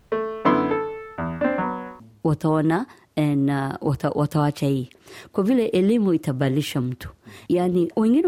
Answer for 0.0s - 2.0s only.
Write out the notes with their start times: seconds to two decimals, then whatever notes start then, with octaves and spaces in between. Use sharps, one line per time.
0.12 A3
0.45 F#2 D3 B3 E4 C6 E6
0.71 A4
1.18 E2
1.41 C4 D4
1.58 F#3 B3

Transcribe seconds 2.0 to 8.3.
wataona na wata, watawacha hii. Kwa vile elimu itabadilisha mtu. Yani wengine